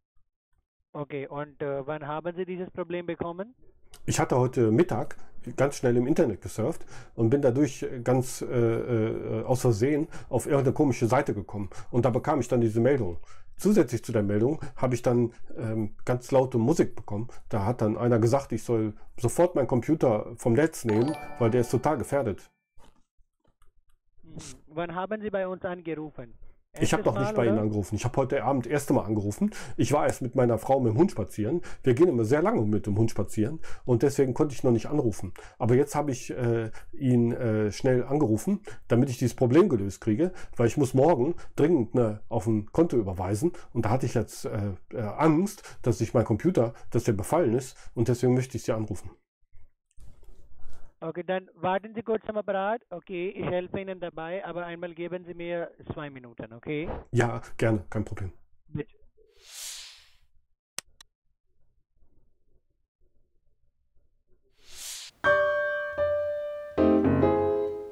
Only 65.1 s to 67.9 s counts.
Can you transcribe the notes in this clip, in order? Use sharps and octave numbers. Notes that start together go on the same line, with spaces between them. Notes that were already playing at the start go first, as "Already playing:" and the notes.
D5 C#6 G6
D5
A3 C4 D#4 G4
F#1 F2
E4 G#4 C5